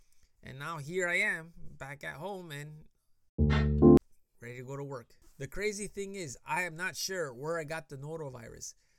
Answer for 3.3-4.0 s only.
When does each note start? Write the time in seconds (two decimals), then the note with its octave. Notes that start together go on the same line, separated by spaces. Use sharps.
3.38 D2
3.82 D3 A3 C4 F4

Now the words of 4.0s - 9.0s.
ready to go to work. The crazy thing is, I am not sure where I got the norovirus.